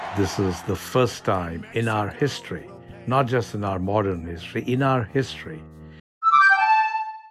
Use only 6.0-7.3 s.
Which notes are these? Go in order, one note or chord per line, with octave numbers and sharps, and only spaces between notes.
E6
D6
G6
G5
A5